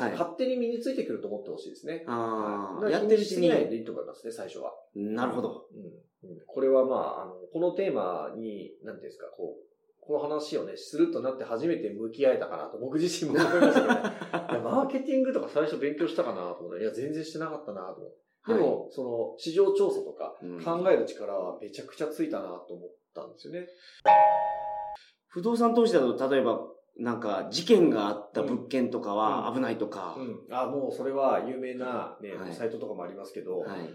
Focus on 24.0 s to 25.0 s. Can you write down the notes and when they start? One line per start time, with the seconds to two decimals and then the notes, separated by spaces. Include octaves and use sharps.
24.06 C#5 D#5 E5 G#5 A#5